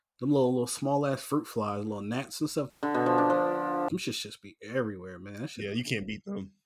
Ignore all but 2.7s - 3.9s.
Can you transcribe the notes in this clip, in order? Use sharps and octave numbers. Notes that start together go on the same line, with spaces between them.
D3
B2
F3
D4
F3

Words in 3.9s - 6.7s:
Them shit just be everywhere, man. That shit. Yeah, you can't beat them.